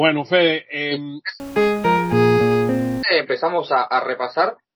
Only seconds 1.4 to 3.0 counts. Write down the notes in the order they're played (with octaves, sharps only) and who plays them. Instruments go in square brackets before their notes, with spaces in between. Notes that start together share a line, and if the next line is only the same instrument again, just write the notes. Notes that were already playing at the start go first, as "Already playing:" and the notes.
Already playing: [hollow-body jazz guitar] C#4
[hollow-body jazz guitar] G#3 [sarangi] G#4
[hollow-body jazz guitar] F3 [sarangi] A#4
[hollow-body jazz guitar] A#2 [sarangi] G#4
[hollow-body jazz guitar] A#2
C4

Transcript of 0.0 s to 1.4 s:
Bueno, Fede, Entonces,